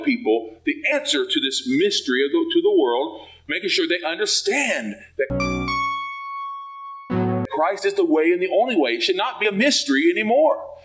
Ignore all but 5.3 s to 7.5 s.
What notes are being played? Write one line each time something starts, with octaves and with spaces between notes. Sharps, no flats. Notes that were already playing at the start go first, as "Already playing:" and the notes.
Already playing: B1 B2 F#3 C#4
D6
C#6
A2 F#3 B3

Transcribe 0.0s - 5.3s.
people the answer to this mystery the, to the world, making sure they understand that